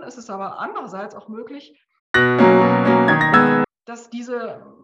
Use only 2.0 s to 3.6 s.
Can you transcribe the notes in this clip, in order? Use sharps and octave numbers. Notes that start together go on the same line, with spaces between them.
B2 F#6 A#6
F#3 A#3 C#4
B2
F#3 A#3 C#4
D#3 G#6
A#6
G#3 B3 E6 G#6